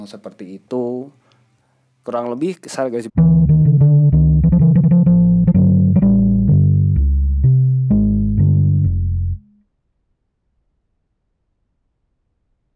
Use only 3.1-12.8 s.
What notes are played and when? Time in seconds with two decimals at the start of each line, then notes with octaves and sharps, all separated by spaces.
3.17 D2 E3
3.49 D#3
3.65 C#3
3.81 D3
4.12 C#2 D#3
4.44 E3
4.52 F3
4.59 C#3 E3
4.75 F3
4.84 E3
4.91 F3
5.06 A1 F3
5.47 F3
5.54 G2 D3 F#3
5.96 F#3
6.01 A1 G3
6.48 G2 D3
6.96 C#2
7.44 C3
7.90 G#1 G#3
8.37 G2 D3
8.84 F1